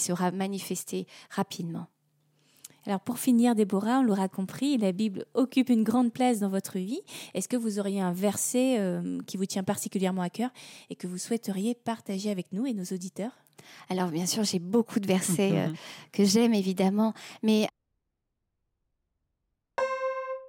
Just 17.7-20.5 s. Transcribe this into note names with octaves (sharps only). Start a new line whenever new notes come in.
C5